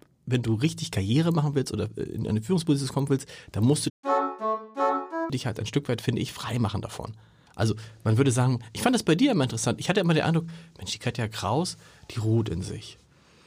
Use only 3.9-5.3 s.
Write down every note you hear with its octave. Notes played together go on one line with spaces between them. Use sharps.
C#4 F#4 A4
A3
C#4 F#4 A4
E4